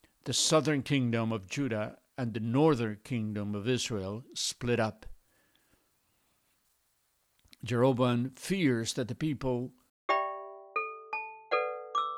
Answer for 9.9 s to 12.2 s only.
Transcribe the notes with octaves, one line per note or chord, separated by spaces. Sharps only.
G4 D5 E5 G5 B5
A4
A5
A4 B4 D5 F#5
D6 E6